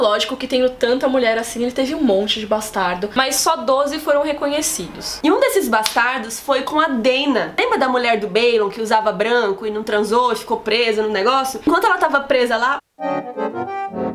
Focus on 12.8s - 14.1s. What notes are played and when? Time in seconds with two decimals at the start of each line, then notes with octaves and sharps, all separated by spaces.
13.01 D2 F#3 C#4 D4 D#5 G5
13.21 B3
13.36 G3 A3 C#4 G#4 A4 C5
13.53 G2 B2 B3 F4 A#4
13.66 G4 G5
13.89 D#2 G#2 C3 F#3 A3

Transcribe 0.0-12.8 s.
lógico que tendo tanta mulher assim, ele teve um monte de bastardo, mas só 12 foram reconhecidos. E um desses bastardos foi com a Dana. Lembra da mulher do Balon que usava branco e não transou, e ficou presa no negócio? Enquanto ela tava presa lá,